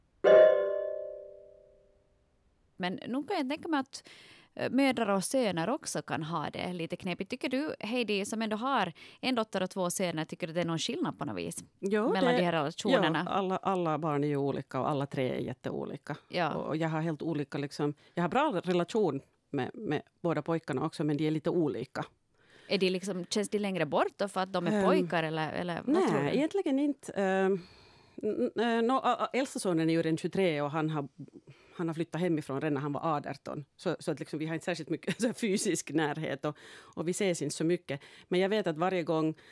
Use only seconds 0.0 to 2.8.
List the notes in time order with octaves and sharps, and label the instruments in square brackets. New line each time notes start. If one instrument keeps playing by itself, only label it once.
[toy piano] F#4 G4 B4 C5 D5 D#5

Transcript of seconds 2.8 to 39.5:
Men nu kan jag tänka mig att eh, mödrar och söner också kan ha det lite knepigt. Tycker du, Heidi, som ändå har en dotter och två söner, tycker du det är någon skillnad på något vis? Jo, mellan det- de här relationerna? Ja, alla, alla barn är ju olika och alla tre är jätteolika. Ja. Och jag har helt olika, liksom, jag har bra relation med, med båda pojkarna också, men de är lite olika. Är de liksom, känns de längre bort då för att de är Ehm, pojkar eller, eller vad tror Nej, du? egentligen inte. Ehm, N- n- no, ä- äldsta sonen är ju redan 23 och han har, han har flyttat hemifrån redan när han var 18. Så, så att liksom, vi har inte särskilt mycket så fysisk närhet och, och vi ses inte så mycket. Men jag vet att varje gång